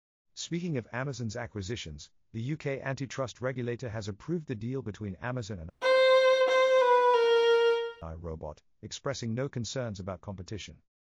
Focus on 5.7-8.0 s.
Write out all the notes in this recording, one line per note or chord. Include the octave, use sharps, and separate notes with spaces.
C5
C5
B4
A#4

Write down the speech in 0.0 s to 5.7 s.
Speaking of Amazon's acquisitions, the UK antitrust regulator has approved the deal between Amazon and